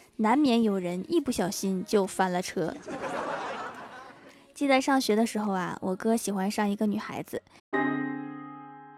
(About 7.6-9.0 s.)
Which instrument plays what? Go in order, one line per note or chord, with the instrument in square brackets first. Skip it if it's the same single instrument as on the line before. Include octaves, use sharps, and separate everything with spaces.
[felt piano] D3 C4 G#4 C6 A#6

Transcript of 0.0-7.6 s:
难免有人一不小心就翻了车。记得上学的时候啊，我哥喜欢上一个女孩子，